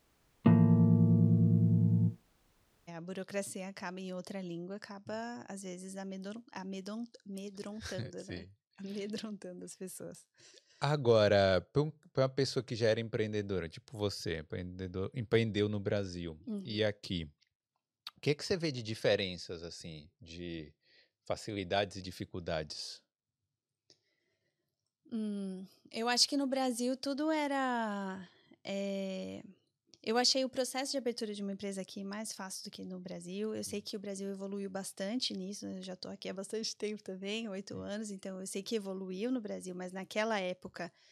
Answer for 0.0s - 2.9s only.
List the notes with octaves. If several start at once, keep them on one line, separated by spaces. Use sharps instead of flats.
A2 E3 F3 A#3